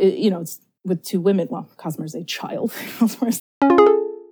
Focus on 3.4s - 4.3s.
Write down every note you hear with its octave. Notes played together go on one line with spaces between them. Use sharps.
C#4
F4
G#4
A4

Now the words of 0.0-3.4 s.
it, you know, it's with two women. Well, Cosmar's a child. Cosmar's